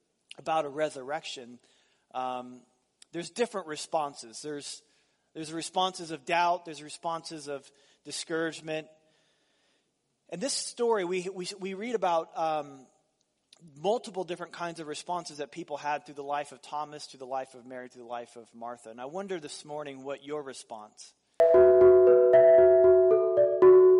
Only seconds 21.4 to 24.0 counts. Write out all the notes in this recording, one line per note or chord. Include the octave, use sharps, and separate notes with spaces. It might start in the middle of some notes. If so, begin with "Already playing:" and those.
Already playing: B4 E5
F#4
F#4
B4
E5
F#4
F#4
A4
D5
F#4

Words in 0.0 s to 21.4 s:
about a resurrection, um, there's different responses. There's, there's responses of doubt, there's responses of discouragement. And this story, we, we, we read about um, multiple different kinds of responses that people had through the life of Thomas, through the life of Mary, through the life of Martha. And I wonder this morning what your response